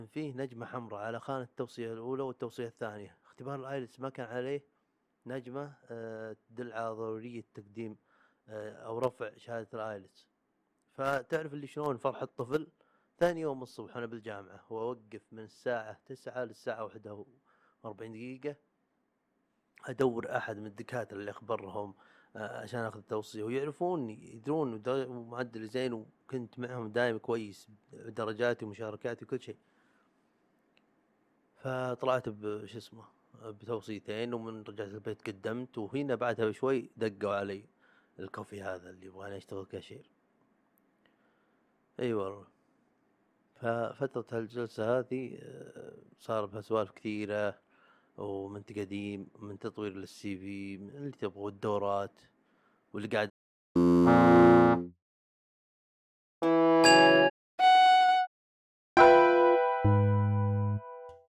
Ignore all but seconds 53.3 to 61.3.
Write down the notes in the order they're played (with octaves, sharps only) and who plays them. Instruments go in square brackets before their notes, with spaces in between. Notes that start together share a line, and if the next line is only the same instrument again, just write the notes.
[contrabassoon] F2
[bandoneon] A#2
[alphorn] E3 [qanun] E4
[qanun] C#3 F#3 [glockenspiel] G#5 G#6 F7
[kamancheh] F#5
[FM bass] F4 [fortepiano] B4 E5 G5
[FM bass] G#2